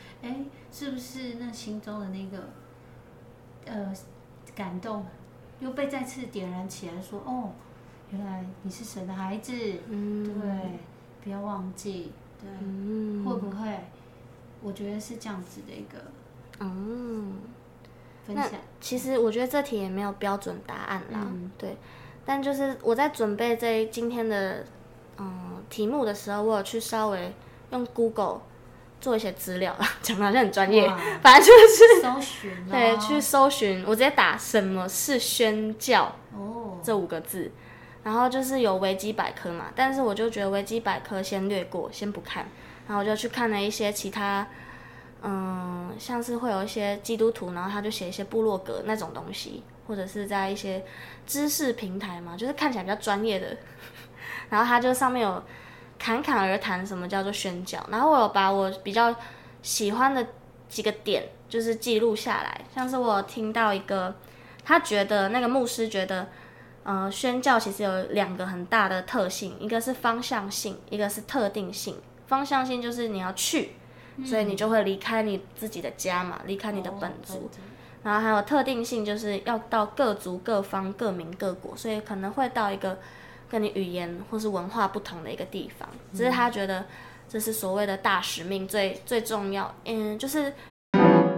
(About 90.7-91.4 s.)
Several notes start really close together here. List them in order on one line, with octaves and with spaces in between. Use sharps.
G3 B3 F3 E3 C#4